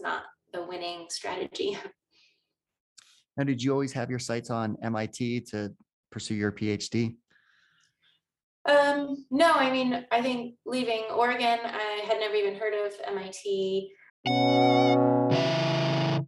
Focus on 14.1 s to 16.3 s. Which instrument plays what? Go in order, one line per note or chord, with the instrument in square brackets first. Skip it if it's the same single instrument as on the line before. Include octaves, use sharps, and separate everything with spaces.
[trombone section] B2 C#4 [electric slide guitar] F#5
[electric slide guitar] C#3 E3 E5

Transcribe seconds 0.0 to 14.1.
not the winning strategy. Now, did you always have your sights on MIT to pursue your PhD? Um, no, I mean, I think leaving Oregon, I had never even heard of MIT.